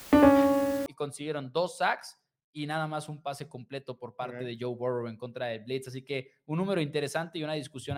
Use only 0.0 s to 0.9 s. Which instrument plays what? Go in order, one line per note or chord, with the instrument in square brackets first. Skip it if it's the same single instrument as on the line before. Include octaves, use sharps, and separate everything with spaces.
[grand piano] D4
C#4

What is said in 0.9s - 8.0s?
y consiguieron dos sacks y nada más un pase completo por parte de Joe Burrow en contra de Blitz. Así que un número interesante y una discusión